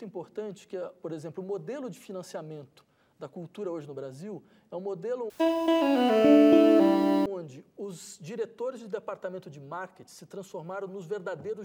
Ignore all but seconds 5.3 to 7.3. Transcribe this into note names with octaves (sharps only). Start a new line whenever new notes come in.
E4
E4
C#4
B3
A3
D4
E4
G3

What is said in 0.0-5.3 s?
importante, que é, por exemplo, o modelo de financiamento da cultura hoje no Brasil é um modelo